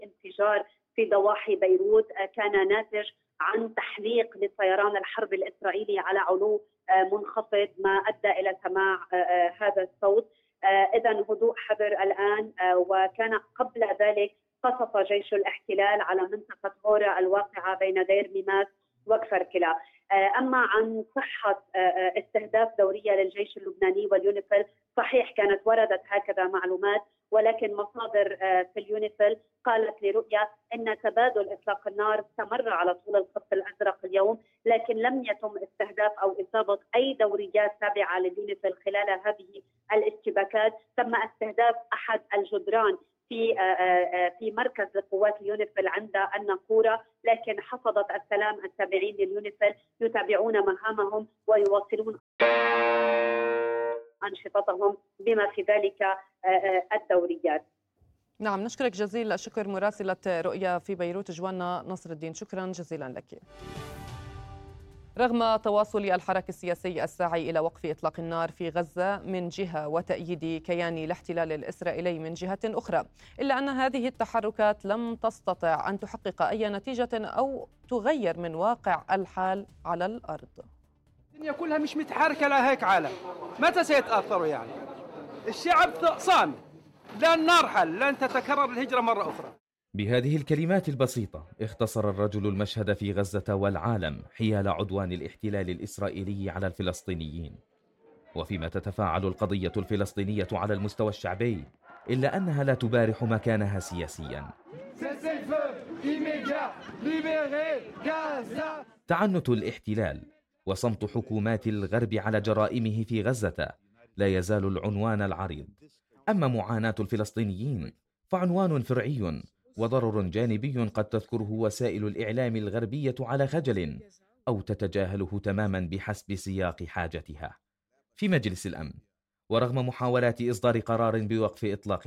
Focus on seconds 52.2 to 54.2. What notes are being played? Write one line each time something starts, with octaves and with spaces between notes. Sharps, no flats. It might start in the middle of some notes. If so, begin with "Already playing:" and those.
A#4 D5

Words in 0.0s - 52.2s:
انفجار في ضواحي بيروت آه، كان ناتج عن تحليق لطيران الحرب الإسرائيلي على علو منخفض ما أدى إلى سماع هذا الصوت. اذا هدوء حذر الآن وكان قبل ذلك قصف جيش الاحتلال على منطقة غورة الواقعة بين دير ميماس وكفر كلا آه، أما عن صحة آه، آه، استهداف دورية للجيش اللبناني واليونيفيل صحيح كانت وردت هكذا معلومات ولكن مصادر في اليونيفيل قالت لرؤيا إن تبادل إطلاق النار استمر على طول الخط الأزرق اليوم لكن لم يتم استهداف أو إصابة أي دوريات تابعة لليونيفيل خلال هذه الاشتباكات تم استهداف أحد الجدران. في آه، آه، آه، في مركز لقوات اليونيفيل عند الناقورة لكن حفظت السلام التابعين لليونيفيل يتابعون مهامهم ويواصلون